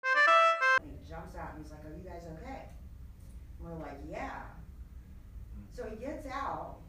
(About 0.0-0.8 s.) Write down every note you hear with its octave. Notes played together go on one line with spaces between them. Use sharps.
C5
D5
E5
C5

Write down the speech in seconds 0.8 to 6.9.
and he jumps out and he's like, Are you guys okay? And we're like, Yeah. So he gets out